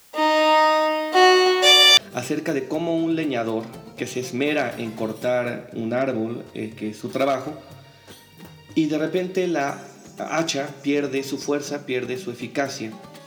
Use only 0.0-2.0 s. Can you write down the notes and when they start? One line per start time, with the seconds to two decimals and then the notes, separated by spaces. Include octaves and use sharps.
0.15 D#4
1.14 F#4
1.63 D5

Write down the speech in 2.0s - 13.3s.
acerca de cómo un leñador que se esmera en cortar un árbol, eh, que es su trabajo, y de repente la hacha pierde su fuerza, pierde su eficacia.